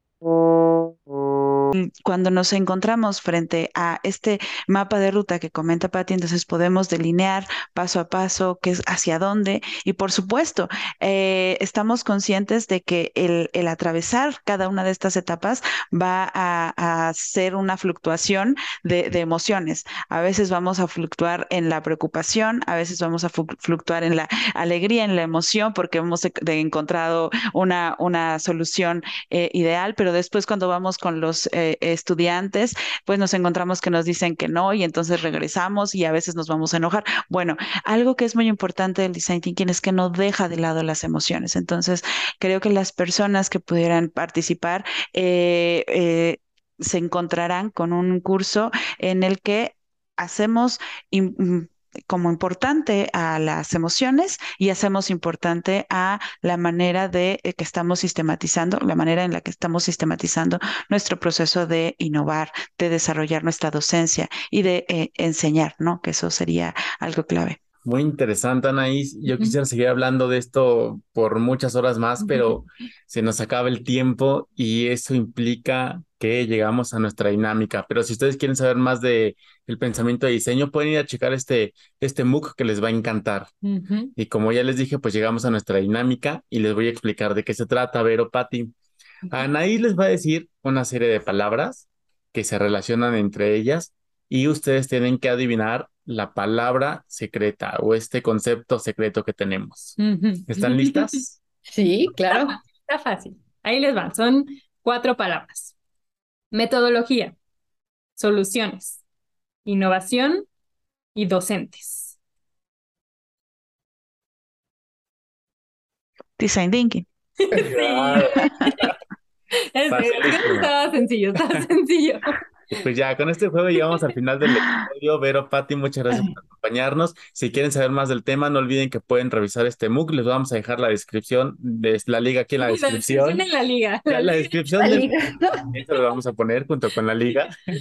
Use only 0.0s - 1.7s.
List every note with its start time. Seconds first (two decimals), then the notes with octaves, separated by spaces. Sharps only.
0.24 E3
1.09 C#3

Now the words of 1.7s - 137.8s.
cuando nos encontramos frente a este mapa de ruta que comenta Patti, entonces podemos delinear paso a paso qué es hacia dónde. Y por supuesto, eh, estamos conscientes de que el atravesar cada una de estas etapas va a, a ser una fluctuación de, emociones. A veces vamos a fluctuar en la preocupación, a veces vamos a fluctuar en la alegría, en la emoción, porque hemos encontrado una, solución eh, ideal, pero después cuando vamos con los eh, estudiantes, pues nos encontramos que nos dicen que no y entonces regresamos y a veces nos vamos a enojar. Bueno, algo que es muy importante del design thinking es que no deja de lado las emociones. Entonces, creo que las personas que pudieran participar eh, se encontrarán con un curso en el que hacemos mm, como importante a las emociones y hacemos importante a la manera de eh, que estamos sistematizando, la manera en la que estamos sistematizando nuestro proceso de innovar, de desarrollar nuestra docencia y de eh, enseñar, ¿no? Que eso sería algo clave. Muy interesante, Anaís. Yo quisiera seguir hablando de esto por muchas horas más, pero se nos acaba el tiempo y eso implica que llegamos a nuestra dinámica. Pero si ustedes quieren saber más de el pensamiento de diseño, pueden ir a checar este, este MOOC que les va a encantar. Y como ya les dije, pues llegamos a nuestra dinámica y les voy a explicar de qué se trata, Vero, Patti. Anaís les va a decir una serie de palabras que se relacionan entre ellas y ustedes tienen que adivinar la palabra secreta o este concepto secreto que tenemos. ¿Están listas? Sí, claro. Está fácil. Ahí les van. Son cuatro palabras. Metodología, soluciones, innovación y docentes. Design thinking. Es, Facilísimo. estaba sencillo, estaba sencillo. Pues ya, con este juego llegamos al final del episodio. Vero, Patti, muchas gracias por acompañarnos. Si quieren saber más del tema, no olviden que pueden revisar este MOOC. Les vamos a dejar la descripción de la liga aquí en la La descripción. descripción en la liga. Ya en la descripción La del liga. Eso lo vamos a poner junto con la liga.